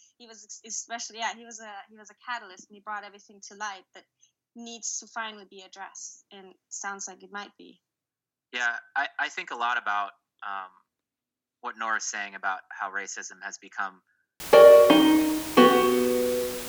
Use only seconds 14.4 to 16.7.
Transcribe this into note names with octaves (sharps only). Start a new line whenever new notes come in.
F#4 A#4 D5 D#5
D#4
B3 F#4 G4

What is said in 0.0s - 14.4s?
He was especially yeah. He was a he was a catalyst, and he brought everything to light that needs to finally be addressed. And sounds like it might be. Yeah, I, I think a lot about um, what Nora's saying about how racism has become